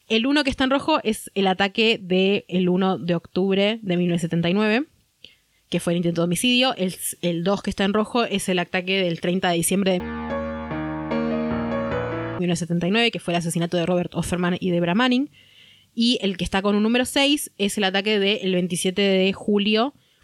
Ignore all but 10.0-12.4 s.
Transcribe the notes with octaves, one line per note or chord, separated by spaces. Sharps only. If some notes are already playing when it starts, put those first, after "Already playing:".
Already playing: D#2 A#3
D#2 C#5
D#3
A#3 C#5
D#5
A#1
C#5
A#1 B4
E4